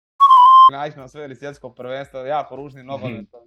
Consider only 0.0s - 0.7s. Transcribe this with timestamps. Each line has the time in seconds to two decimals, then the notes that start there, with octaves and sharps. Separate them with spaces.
0.21 C#6
0.29 C6
0.37 B5
0.46 C6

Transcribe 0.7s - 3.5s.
način osvojili svjetsko prvenstvo, jako ružnim nogometom